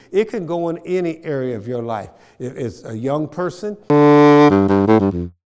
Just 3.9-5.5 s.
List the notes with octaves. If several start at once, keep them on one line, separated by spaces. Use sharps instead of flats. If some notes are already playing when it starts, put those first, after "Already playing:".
Already playing: D3
G2
G2
A2
G2
F2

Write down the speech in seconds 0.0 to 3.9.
It can go in any area of your life. If it's a young person,